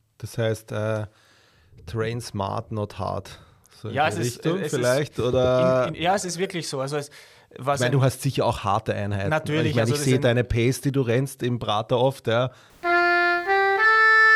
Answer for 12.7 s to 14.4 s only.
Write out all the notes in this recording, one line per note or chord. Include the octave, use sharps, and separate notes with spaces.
F4
G4
A4